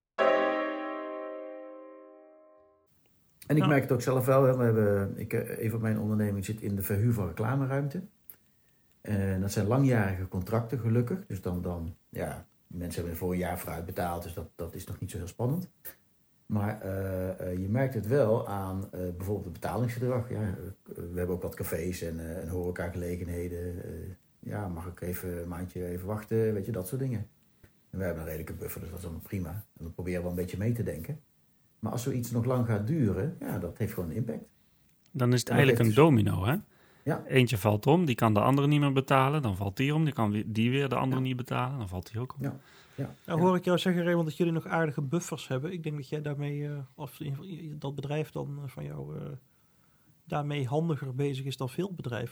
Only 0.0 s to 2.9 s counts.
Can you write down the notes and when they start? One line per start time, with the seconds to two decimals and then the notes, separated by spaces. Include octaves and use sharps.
0.18 C4 D#4 G4 C#5 E5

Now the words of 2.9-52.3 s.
En ik Ja. merk het ook zelf wel. We hebben, ik, eh, een van mijn ondernemingen zit in de verhuur van reclameruimte. En dat zijn langjarige contracten, gelukkig. Dus dan, dan ja, mensen hebben er voor een jaar vooruit betaald, dus dat, dat is nog niet zo heel spannend. Maar eh, eh, je merkt het wel aan bijvoorbeeld het betalingsgedrag. Ja, we hebben ook wat cafés en, en horecagelegenheden. Ja, mag ik even een maandje even wachten, weet je, dat soort dingen. En we hebben een redelijke buffer, dus dat is allemaal prima. En dan proberen we een beetje mee te denken. Maar als zoiets nog lang gaat duren, ja, dat heeft gewoon een impact. Dan is het eigenlijk een domino, hè? Ja. Eentje valt om, die kan de andere niet meer betalen. Dan valt die om, die kan die weer de andere niet betalen. Dan valt die ook om. Ja. Ja. Nou hoor ik jou zeggen, Raymond, dat jullie nog aardige buffers hebben. Ik denk dat jij daarmee, eh, of dat bedrijf dan eh, van jou, eh, daarmee handiger bezig is dan veel bedrijven.